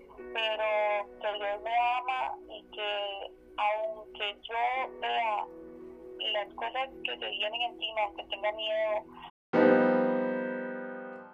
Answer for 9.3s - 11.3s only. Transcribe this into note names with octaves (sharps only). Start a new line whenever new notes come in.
F3 G3 B3 C4 D#4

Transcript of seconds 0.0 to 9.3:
Pero que Dios me ama y que aunque yo vea las cosas que se vienen encima, aunque tenga miedo,